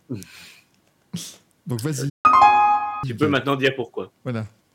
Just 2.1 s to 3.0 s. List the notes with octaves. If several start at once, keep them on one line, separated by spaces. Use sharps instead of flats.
D#6
C6
G#5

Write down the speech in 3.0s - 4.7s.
Tu peux maintenant dire pourquoi. Voilà.